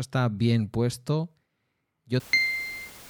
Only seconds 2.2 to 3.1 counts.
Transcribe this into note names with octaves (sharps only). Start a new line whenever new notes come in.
C7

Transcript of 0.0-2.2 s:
está bien puesto. Yo